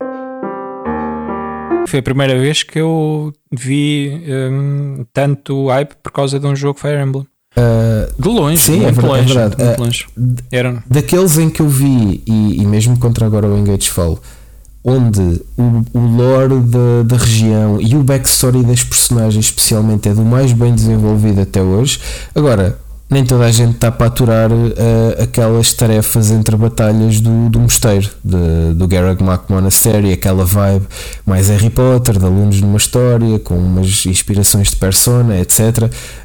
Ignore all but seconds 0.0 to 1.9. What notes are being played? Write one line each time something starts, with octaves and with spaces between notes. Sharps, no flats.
C4
G3
D#2
G3
F4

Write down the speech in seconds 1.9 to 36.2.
foi a primeira vez que eu vi um, tanto hype por causa de um jogo Fire Emblem. Uh, de longe, sim, muito, é verdade, longe, é verdade. muito uh, longe. Era... Daqueles em que eu vi, e, e mesmo contra agora o Engage Fall, onde o, o lore da, da região e o backstory das personagens, especialmente, é do mais bem desenvolvido até hoje. Agora, nem toda a gente está para aturar uh, aquelas tarefas entre batalhas do, do mosteiro, de, do Garreg Mac Monastery, aquela vibe mais Harry Potter, de alunos numa história, com umas inspirações de persona, etc.